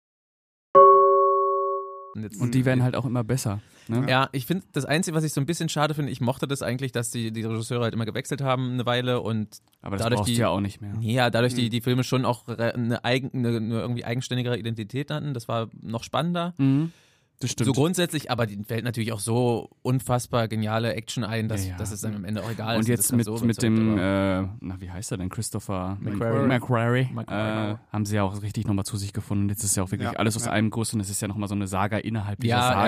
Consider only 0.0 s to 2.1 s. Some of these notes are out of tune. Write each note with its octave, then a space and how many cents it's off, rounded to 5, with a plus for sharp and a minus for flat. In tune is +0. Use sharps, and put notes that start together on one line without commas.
G4 +0 C#5 +0 C#6 +0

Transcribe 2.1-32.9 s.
Und, jetzt Und die werden halt auch immer besser. Ne? Ja, ich finde, das Einzige, was ich so ein bisschen schade finde, ich mochte das eigentlich, dass die, die Regisseure halt immer gewechselt haben eine Weile und Aber das Dadurch brauchst die- ja auch nicht mehr. ja, dadurch die, die Filme schon auch eine, eigen, eine, eine irgendwie eigenständigere Identität hatten. Das war noch spannender. Mhm. Das stimmt. So grundsätzlich, aber die fällt natürlich auch so unfassbar geniale Action ein, dass, Ja, ja. dass es dann am Ende auch egal ist. und jetzt mit, so mit dem, äh, na, wie heißt er denn? Christopher McQuarrie. McQuarrie, McQuarrie. äh, haben sie ja auch richtig nochmal zu sich gefunden. Und jetzt ist ja auch wirklich Ja, alles aus ja. einem Guss und es ist ja nochmal so eine Saga innerhalb dieser ja, Saga.